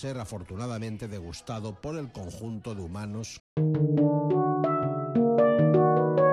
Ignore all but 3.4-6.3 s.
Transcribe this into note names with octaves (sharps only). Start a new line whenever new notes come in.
D#3
D3
D4
F#4
E5
C#3
A#3
D5
D#3
F#4
B4
C#5